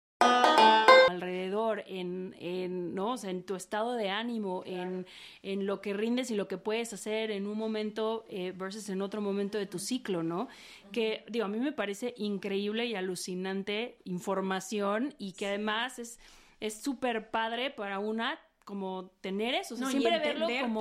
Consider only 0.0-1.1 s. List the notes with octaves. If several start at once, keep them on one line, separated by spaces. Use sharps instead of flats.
B3
D#4
A3
C5